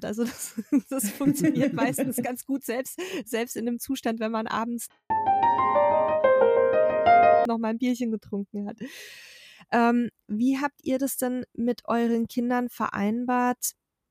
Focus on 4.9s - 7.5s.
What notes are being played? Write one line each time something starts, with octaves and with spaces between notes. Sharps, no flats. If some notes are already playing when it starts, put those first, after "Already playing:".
A5
G5
A#5
C6
D5
D#5
D#5
C5
A#4
C5
D#5
D#5
F5
D#5